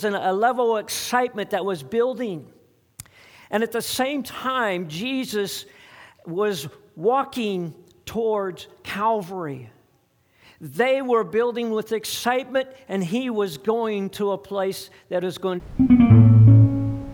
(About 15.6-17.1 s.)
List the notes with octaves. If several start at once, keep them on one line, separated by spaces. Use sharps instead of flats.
C4
B3
A#3
A2 A3
C#4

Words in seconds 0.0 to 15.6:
an, a level of excitement that was building. And at the same time, Jesus was walking towards Calvary. They were building with excitement, and he was going to a place that is going